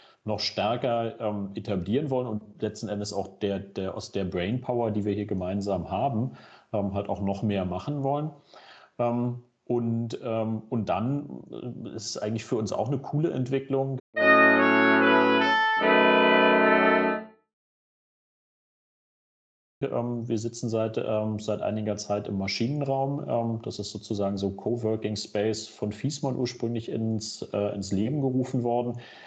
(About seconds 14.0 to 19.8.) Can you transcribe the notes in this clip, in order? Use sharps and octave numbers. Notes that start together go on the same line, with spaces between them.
A2 F#3 C#4 D#5
C#5
B4
A4
F#2 D#3 A3 B4
A4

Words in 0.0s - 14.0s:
noch stärker ähm, etablieren wollen und letzten Endes auch der, der aus der Brainpower, die wir hier gemeinsam haben, ähm, halt auch noch mehr machen wollen. Ähm, und, ähm, und dann äh, ist eigentlich für uns auch eine coole Entwicklung.